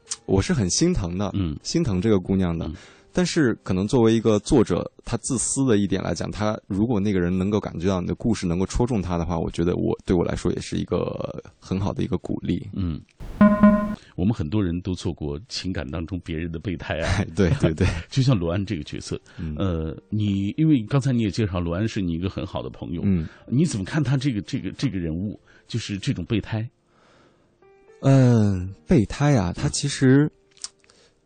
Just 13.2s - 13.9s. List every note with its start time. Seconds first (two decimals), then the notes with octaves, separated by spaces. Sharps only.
13.41 G#3
13.63 G#3